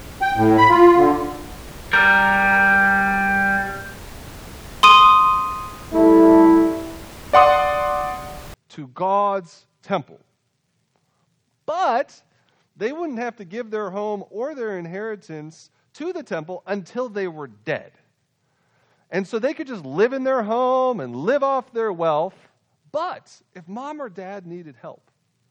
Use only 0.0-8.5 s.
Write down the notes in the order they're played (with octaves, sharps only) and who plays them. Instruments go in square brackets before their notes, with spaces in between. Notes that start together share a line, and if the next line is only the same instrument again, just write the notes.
[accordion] G5
A2
B5
F4
D3
[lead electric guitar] G3 A#4
[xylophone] C6 D#6 D#7
[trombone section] G3 A3 E4 A4
[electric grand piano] D5 F#5 C6 D#6